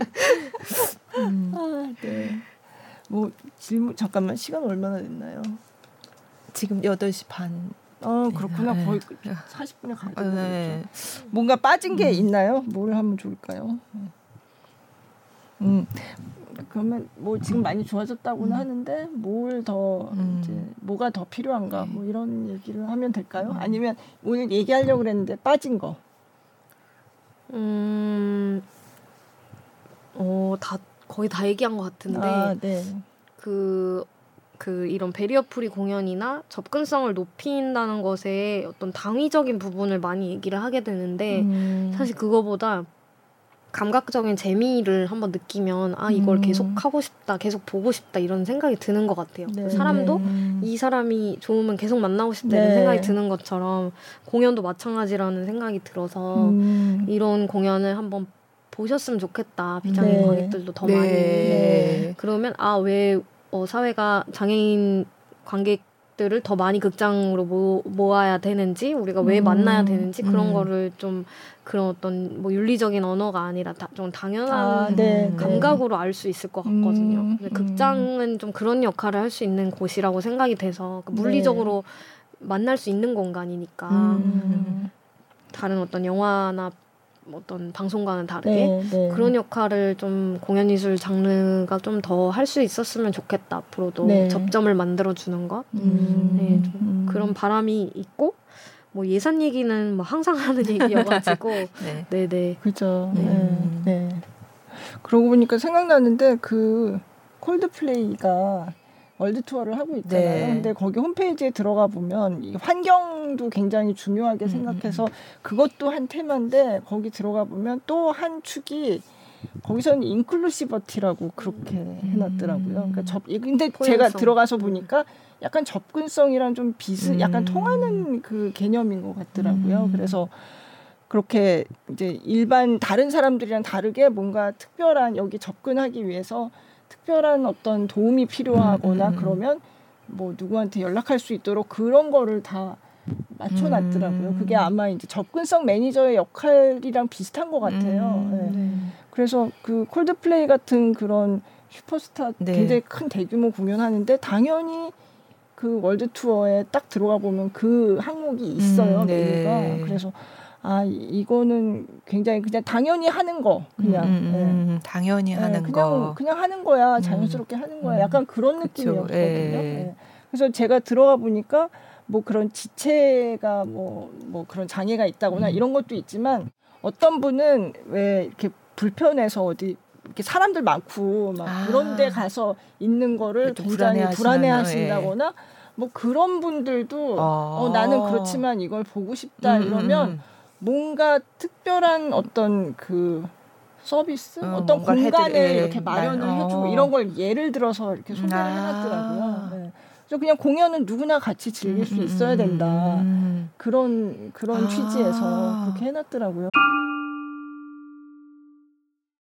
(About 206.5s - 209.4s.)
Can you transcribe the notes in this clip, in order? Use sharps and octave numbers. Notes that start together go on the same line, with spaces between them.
D4 D6 F6 D#7 F7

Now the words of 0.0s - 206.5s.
아, 네. 뭐 질문 잠깐만 시간 얼마나 됐나요? 지금 8시 반. 어 그렇구나 네. 거의 40분에 가야 되는 네. 거죠. 뭔가 빠진 게 있나요? 뭘 하면 좋을까요? 음 그러면 뭐 지금 많이 좋아졌다고는 하는데 뭘더 음. 이제 뭐가 더 필요한가 네. 뭐 이런 얘기를 하면 될까요? 아니면 오늘 얘기하려고 그랬는데 빠진 거. 음, 어, 다 거의 다 얘기한 것 같은데 아, 네. 그, 그 이런 barrier free 공연이나 접근성을 높인다는 것에 어떤 당위적인 부분을 많이 얘기를 하게 되는데 음. 사실 그거보다 감각적인 재미를 한번 느끼면 아 이걸 음. 계속 하고 싶다 계속 보고 싶다 이런 생각이 드는 것 같아요 네. 사람도 네. 이 사람이 좋으면 계속 만나고 싶다 네. 이런 생각이 드는 것처럼 공연도 마찬가지라는 생각이 들어서 음. 이런 공연을 한번 보셨으면 좋겠다 비장애인 네. 관객들도 더 네. 많이 네. 그러면 아왜 어, 사회가 장애인 관객들을 더 많이 극장으로 모, 모아야 되는지 우리가 왜 음. 만나야 되는지 그런 음. 거를 좀 그런 어떤 뭐 윤리적인 언어가 아니라 다, 좀 당연한 아, 네. 음, 네. 감각으로 알수 있을 것 같거든요. 음, 근데 음. 극장은 좀 그런 역할을 할 수 있는 곳이라고 생각이 돼서 그 물리적으로 만날 수 있는 공간이니까 음. 다른 어떤 영화나 어떤 방송과는 다르게 네, 네. 그런 역할을 좀 공연 예술 장르가 좀 더 할 수 있었으면 좋겠다 앞으로도 네. 접점을 만들어 주는 것 음. 네, 좀 음. 그런 바람이 있고 뭐 예산 얘기는 뭐 항상 하는 얘기여가지고 네. 네네 그죠. 네. 네. 네. 그러고 보니까 생각나는데 그 콜드플레이가 월드 투어를 하고 있잖아요. 네. 근데 거기 홈페이지에 들어가 보면 이 환경도 굉장히 중요하게 음, 생각해서 그것도 한 테마인데 거기 들어가 보면 또 한 축이 거기서는 inclusivity라고 그렇게 해놨더라고요. 그러니까 접 근데 제가 포용성. 들어가서 보니까 약간 접근성이랑 좀 비슷, 약간 음. 통하는 그 개념인 것 같더라고요. 음. 그래서 그렇게 이제 일반 다른 사람들이랑 다르게 뭔가 특별한 여기 접근하기 위해서 특별한 어떤 도움이 필요하거나 음, 음, 음. 그러면 뭐 누구한테 연락할 수 있도록 그런 거를 다 맞춰놨더라고요. 음. 그게 아마 이제 접근성 매니저의 역할이랑 비슷한 것 같아요. 음. 네. 네. 그래서 그 콜드플레이 같은 그런 슈퍼스타 네. 굉장히 큰 대규모 공연하는데 당연히 그 월드 투어에 딱 들어가 보면 그 항목이 있어요. 음, 메뉴가. 네. 그래서 아 이거는 굉장히 그냥 당연히 하는 거 그냥 음, 음, 음 네. 당연히 네, 하는 그냥, 거 그냥 하는 거야 음. 자연스럽게 하는 거야 약간 그런 느낌이었거든요. 네. 그래서 제가 들어가 보니까 뭐 그런 지체가 뭐뭐 뭐 그런 장애가 있다거나 이런 것도 있지만 어떤 분은 왜 이렇게 불편해서 어디 이렇게 사람들 많고 막 아. 그런 데 가서 있는 거를 굉장히 불안해 하신다거나 뭐 그런 분들도 아. 어 나는 그렇지만 이걸 보고 싶다 음, 음, 이러면 음. 뭔가 특별한 어떤 그 서비스 어, 떤 공간을 해드리, 이렇게 마련을 난, 어. 해주고 이런 걸 예를 들어서 이렇게 소개를 아. 해놨더라고요. 네. 그래서 그냥 공연은 누구나 같이 즐길 수 있어야 된다. 음. 그런 그런 아. 취지에서 그렇게 해놨더라고요.